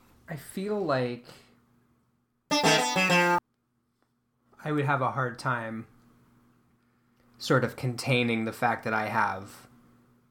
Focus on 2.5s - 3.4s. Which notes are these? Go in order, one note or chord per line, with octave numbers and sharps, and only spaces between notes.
D4
D#3 A3 B3
B3
F#3
F3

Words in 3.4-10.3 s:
I would have a hard time sort of containing the fact that I have